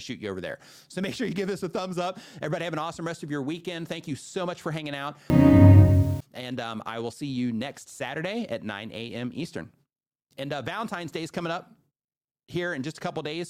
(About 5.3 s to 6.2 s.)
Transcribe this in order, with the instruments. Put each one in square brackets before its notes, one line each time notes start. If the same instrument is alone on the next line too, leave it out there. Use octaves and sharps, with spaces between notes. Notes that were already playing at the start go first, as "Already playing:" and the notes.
Already playing: [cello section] F2 C#3 F#3 B3 D#4
[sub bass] G2
F#2